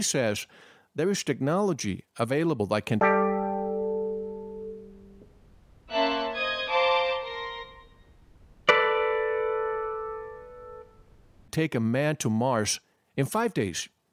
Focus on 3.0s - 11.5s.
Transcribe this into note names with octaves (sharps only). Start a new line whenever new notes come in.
G3 G4 A4
A#3 C#4 E5 A5 C6 F#6
C5 D#5 D#6 G#6
C5 F5 A5 A#5 C6 D6
A#4 C6 A#6
A4 B4 D5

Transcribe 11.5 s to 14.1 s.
take a man to Mars in five days